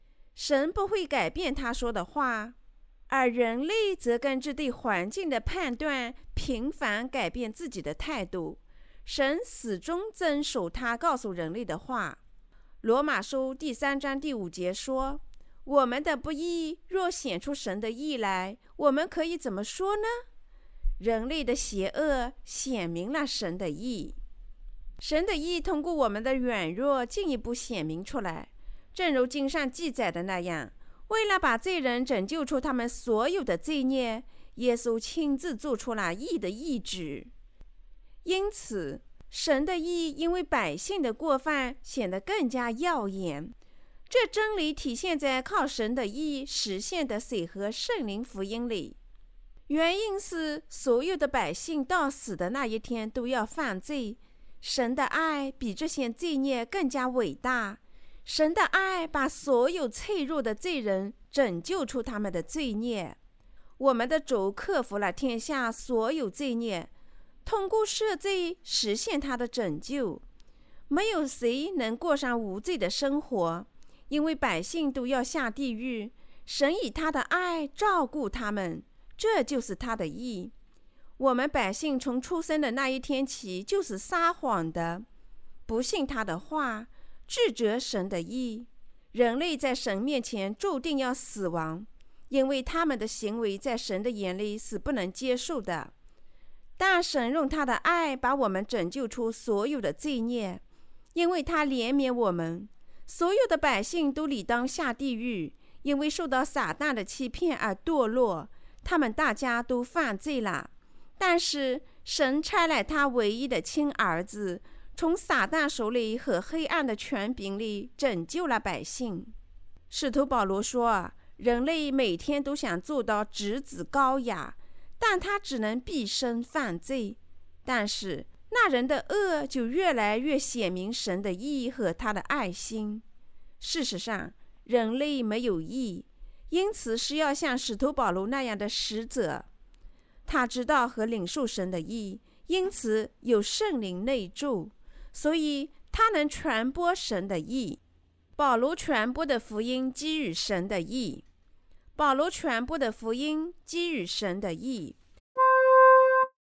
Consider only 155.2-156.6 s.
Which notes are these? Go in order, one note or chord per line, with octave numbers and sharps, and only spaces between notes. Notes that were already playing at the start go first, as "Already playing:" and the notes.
C5